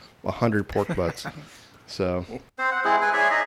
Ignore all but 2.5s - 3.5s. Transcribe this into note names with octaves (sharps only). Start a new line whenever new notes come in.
C4 C5
F#5
G#3 C4 E4 G#4
B4 G#5
G#4 C#5 D5 E5
D#4 G#4 D#5